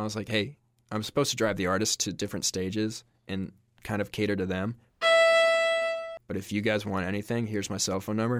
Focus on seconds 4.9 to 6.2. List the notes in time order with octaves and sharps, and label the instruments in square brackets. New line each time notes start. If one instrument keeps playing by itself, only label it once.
[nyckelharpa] E5